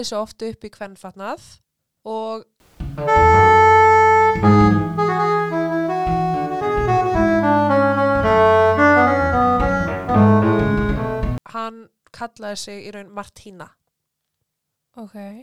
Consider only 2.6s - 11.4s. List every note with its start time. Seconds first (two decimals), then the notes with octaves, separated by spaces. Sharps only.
2.80 C#3
2.97 D3
3.07 A4
3.16 E2
3.33 F#2
4.35 F#2
4.43 G#2 G#4
4.60 F#3
4.70 E3
4.98 G#4
5.08 F#4
5.18 G#4
5.51 E4
5.70 E4
5.89 F#4
6.07 E3
6.33 D3
6.50 F#4
6.60 B2 G#4
6.77 B2
6.87 A2 F#4
7.04 F#4
7.14 G#2 E4
7.42 D4
7.69 C#4
7.96 C#4
8.15 E2
8.23 F#2 A3
8.78 D4
8.96 B3
9.06 C#4
9.20 E2
9.32 F#2 B3
9.60 F#2 C#4
9.79 E2
9.87 F#2
10.08 F#2 B3
10.14 G#2 A3
10.42 A2 G#3
10.59 C#3
10.77 C#3
10.89 C#3
10.95 B2 A3
11.23 B2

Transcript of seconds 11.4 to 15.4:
hann kallaði sig í raun Martína. ok,